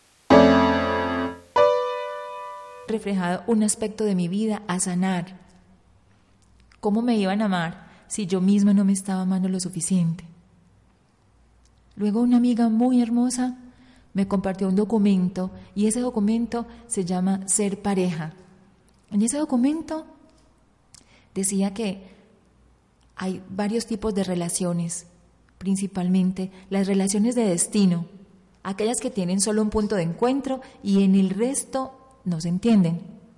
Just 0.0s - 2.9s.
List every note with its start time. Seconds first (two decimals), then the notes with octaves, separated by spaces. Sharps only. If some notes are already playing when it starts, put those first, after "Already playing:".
0.30 F2 A3 C#4 C#5 D5
1.56 B4 D5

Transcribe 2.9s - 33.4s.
reflejado un aspecto de mi vida a sanar. ¿Cómo me iban a amar si yo misma no me estaba amando lo suficiente? Luego una amiga muy hermosa me compartió un documento y ese documento se llama Ser pareja. En ese documento decía que hay varios tipos de relaciones, principalmente las relaciones de destino, aquellas que tienen solo un punto de encuentro y en el resto no se entienden.